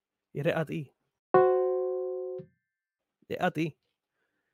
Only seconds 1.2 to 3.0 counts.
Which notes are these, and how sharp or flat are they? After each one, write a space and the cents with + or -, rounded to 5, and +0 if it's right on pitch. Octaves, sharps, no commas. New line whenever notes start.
F#4 +0 C5 -5